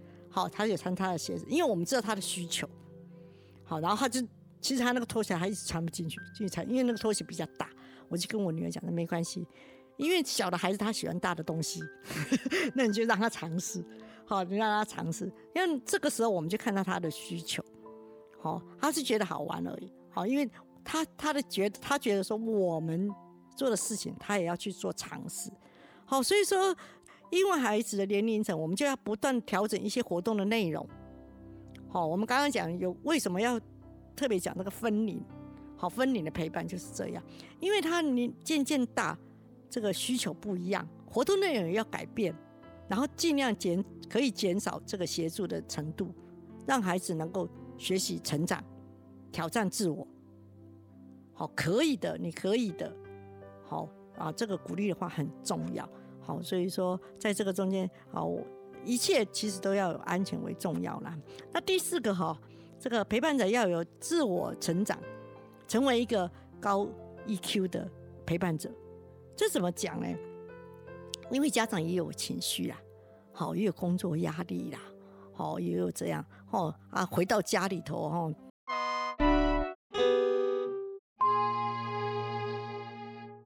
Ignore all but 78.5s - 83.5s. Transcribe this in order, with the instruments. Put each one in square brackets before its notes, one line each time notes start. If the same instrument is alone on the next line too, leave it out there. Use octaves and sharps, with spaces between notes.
[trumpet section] B3 D#5 C6
[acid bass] D1 [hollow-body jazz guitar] D4 [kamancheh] F#4 E5 [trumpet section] B5
[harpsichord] B3 G#4 [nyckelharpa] G4
[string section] A#2 G#4 [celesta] C6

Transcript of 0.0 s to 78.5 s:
好，她也穿她的鞋子，因为我们知道她的需求，好，然后她就。其实他那个拖鞋还一直穿不进去，进去穿，因为那个拖鞋比较大。我就跟我女儿讲，那没关系，因为小的孩子他喜欢大的东西，那你就让他尝试，好，你让他尝试。因为这个时候我们就看到他的需求，好，他是觉得好玩而已，好，因为他他的觉得他觉得说我们做的事情他也要去做尝试，好，所以说因为孩子的年龄层，我们就要不断调整一些活动的内容。好，我们刚刚讲有为什么要。特别讲那个分离，好分离的陪伴就是这样，因为他你渐渐大，这个需求不一样，活动内容要改变，然后尽量减可以减少这个协助的程度，让孩子能够学习成长，挑战自我。好，可以的，你可以的，好啊，这个鼓励的话很重要。好，所以说在这个中间，好，一切其实都要有安全为重要啦。那第四个哈。这个陪伴者要有自我成长，成为一个高 EQ 的 陪伴者。这怎么讲呢？因为家长也有情绪啦，好也有工作压力啦，好也有这样哦啊，回到家里头哦